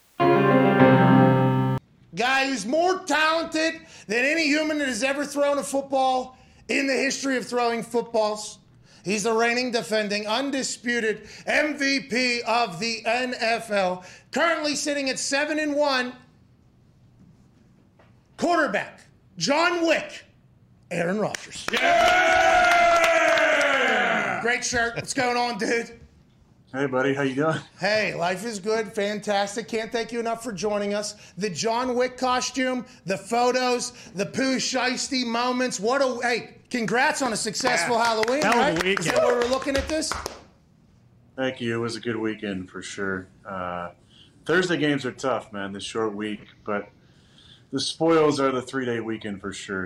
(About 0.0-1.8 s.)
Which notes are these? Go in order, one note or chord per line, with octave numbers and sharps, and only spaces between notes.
C#3 F4
G3
C4
G3
C3 C4
F2
G2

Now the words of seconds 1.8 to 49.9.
Guy who's more talented than any human that has ever thrown a football in the history of throwing footballs. He's the reigning, defending, undisputed MVP of the NFL. Currently sitting at seven and one. Quarterback John Wick, Aaron Rodgers. Yeah! Great shirt. What's going on, dude? Hey, buddy, how you doing? Hey, life is good, fantastic. Can't thank you enough for joining us. The John Wick costume, the photos, the Pooh Shiesty moments. What a hey! Congrats on a successful Halloween. Hell of a? Is weekend. that where we're looking at this? Thank you. It was a good weekend for sure. Uh, Thursday games are tough, man. This short week, but the spoils are the three-day weekend for sure.